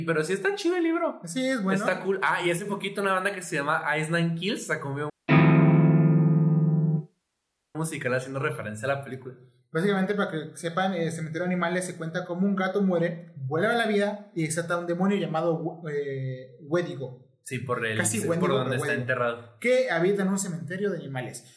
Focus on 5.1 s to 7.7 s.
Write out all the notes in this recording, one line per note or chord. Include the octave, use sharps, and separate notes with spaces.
D#3 F3 F#3 A3 C4 E4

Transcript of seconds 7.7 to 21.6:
musical haciendo referencia a la película. Básicamente, para que sepan, el cementerio de animales se cuenta como un gato muere, vuelve a la vida y exata un demonio llamado eh, Sí, por el Casi por Wendigo, donde está Wendigo. enterrado. que habita en un cementerio de animales.